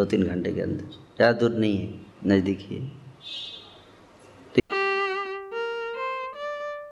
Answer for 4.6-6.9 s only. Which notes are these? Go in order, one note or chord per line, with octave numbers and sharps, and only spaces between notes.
G4
A#4
C5
D5